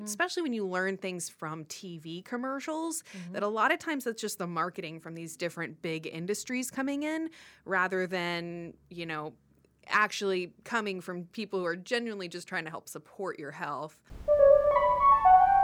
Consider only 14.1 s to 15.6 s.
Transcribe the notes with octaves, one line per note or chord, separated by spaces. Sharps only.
D5
C#5
D5
D5
C#6
B5
C#6
A5
F#5
G5